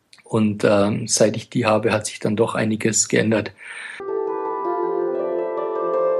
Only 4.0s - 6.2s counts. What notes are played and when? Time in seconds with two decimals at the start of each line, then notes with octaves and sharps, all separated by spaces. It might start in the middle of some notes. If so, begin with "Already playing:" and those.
Already playing: B3 G4
4.08 E4 A4
4.27 B4
4.33 E4
4.45 A4
4.58 B3
4.65 F4
4.82 F3 G4
5.01 B4
5.07 C4
5.15 D5 E5
5.32 A3
5.38 E5
5.57 A3 D5
5.75 C5
5.81 F3
5.93 C5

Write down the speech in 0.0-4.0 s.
Und ähm, seit ich die habe, hat sich dann doch einiges geändert.